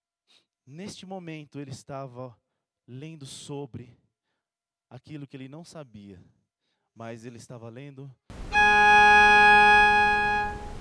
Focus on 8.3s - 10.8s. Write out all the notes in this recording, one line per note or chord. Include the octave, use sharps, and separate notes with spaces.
G#3 G#5